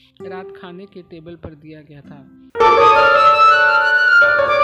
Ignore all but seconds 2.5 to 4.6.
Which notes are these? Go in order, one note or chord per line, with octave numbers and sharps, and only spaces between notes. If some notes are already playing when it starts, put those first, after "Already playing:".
A#4
A4 D6
C#5 D#6
D5 F6
D5 E6
E6
F#6
F6
F#6
F#6
F6
D5
C#5
D6